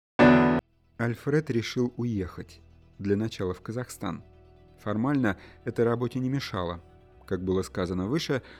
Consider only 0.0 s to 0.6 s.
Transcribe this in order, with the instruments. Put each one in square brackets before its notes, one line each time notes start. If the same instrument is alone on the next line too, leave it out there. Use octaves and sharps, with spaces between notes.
[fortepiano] E2 D3 F#3 B3 D4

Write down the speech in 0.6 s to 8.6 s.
Альфред решил уехать для начала в Казахстан. Формально это работе не мешало. Как было сказано выше,